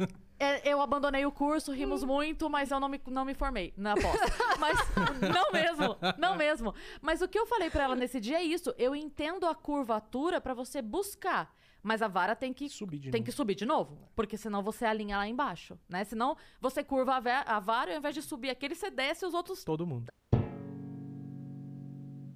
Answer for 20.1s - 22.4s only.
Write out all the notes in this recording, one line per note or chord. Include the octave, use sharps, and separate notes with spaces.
A2 C#3 F#3 A#3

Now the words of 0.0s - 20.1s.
é, eu abandonei o curso, rimos muito, mas eu não me, não me formei na pós. Mas não mesmo, não mesmo. Mas o que eu falei pra ela nesse dia é isso. Eu entendo a curvatura pra você buscar, mas a vara tem que Subir de tem novo. que subir de novo, porque senão você alinha lá embaixo, né? Senão você curva a, a vara e ao invés de subir aquele você desce os outros Todo mundo.